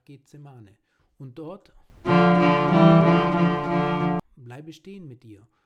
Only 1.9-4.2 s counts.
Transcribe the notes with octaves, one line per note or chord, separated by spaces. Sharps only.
D3 F3
D3 F3
E3 G3
D3 F3
D3 F3
D3 F3